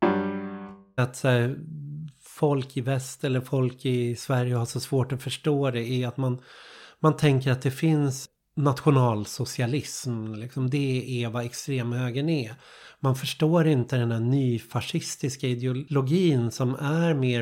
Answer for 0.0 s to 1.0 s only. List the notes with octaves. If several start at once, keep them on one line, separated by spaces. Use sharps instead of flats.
G2 F#3 G3